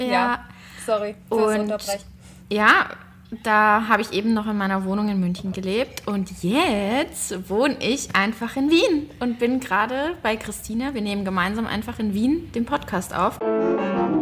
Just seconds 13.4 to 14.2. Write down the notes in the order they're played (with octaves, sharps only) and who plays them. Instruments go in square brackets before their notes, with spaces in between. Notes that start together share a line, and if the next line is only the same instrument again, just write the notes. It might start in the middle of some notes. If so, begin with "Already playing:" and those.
[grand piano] A3 E4
[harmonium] F3 C#4
[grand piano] G3 [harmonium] C#5
[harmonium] F3 A#3 C4
G#2 B2 E3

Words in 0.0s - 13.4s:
Ja. Sorry fürs Und Unterbrechen. ja, da habe ich eben noch in meiner Wohnung in München gelebt und jetzt wohne ich einfach in Wien und bin gerade bei Christina. Wir nehmen gemeinsam einfach in Wien den Podcast auf.